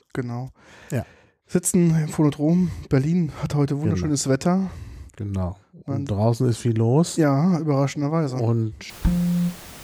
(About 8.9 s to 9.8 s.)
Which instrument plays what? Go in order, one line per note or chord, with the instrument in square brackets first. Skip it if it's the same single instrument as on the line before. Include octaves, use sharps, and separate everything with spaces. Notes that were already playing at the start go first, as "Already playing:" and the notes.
[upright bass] F3